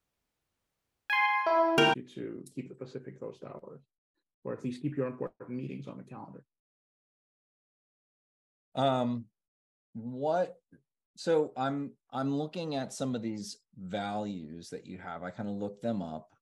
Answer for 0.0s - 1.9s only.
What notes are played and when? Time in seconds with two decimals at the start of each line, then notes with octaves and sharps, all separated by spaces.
1.10 G#5 C6
1.46 E4
1.78 A#4 G5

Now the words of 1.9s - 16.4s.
you to keep the Pacific Coast hours, or at least keep your important meetings on the calendar. Um, what? So I'm I'm looking at some of these values that you have. I kind of look them up,